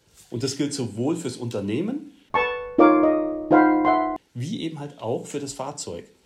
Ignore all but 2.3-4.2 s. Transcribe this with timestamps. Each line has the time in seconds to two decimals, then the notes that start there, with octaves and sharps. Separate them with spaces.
2.34 B4 A5 C#6
2.78 D#4 F4 A#4 C#5 F5 D6
3.03 D#5
3.51 D#4 F4 C5 F5 F#5 B5
3.85 E5 F#5 C6